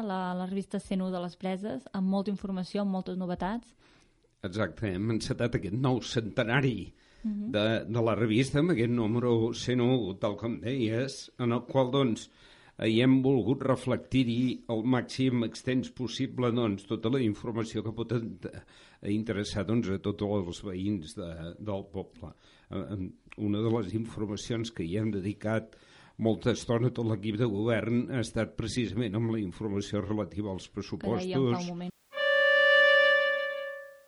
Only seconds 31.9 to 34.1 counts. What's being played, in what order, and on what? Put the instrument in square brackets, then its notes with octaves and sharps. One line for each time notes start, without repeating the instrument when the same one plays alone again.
[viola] C#5 D5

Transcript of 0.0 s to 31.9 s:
la, la revista 101 de les Preses, amb molta informació, amb moltes novetats. Exacte, hem encetat aquest nou centenari de, de la revista, amb aquest número 101, tal com deies, en el qual, doncs, hi hem volgut reflectir-hi el màxim extens possible doncs, tota la informació que pot eh, interessar doncs, a tots els veïns de, del poble. Eh, Una de les informacions que hi hem dedicat molta estona tot l'equip de govern ha estat precisament amb la informació relativa als pressupostos.